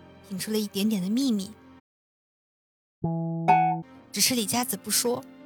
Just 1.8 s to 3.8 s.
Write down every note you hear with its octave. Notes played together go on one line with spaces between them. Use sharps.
E3
F#5 G#5 A5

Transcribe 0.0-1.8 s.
品出了一点点的秘密，